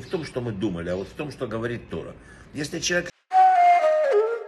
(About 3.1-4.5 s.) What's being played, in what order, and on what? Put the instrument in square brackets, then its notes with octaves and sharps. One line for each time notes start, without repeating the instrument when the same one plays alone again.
[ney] F#5
F5
D#5
C#5
G#4
A4
A#4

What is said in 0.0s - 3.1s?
в том, что мы думали, а вот в том, что говорит Тора. Если человек